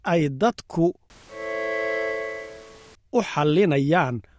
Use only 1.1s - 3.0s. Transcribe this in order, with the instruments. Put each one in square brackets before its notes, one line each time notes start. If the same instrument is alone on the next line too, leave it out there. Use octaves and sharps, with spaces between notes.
[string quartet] E4 A4 C5 C#5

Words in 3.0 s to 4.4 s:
u xallinayaan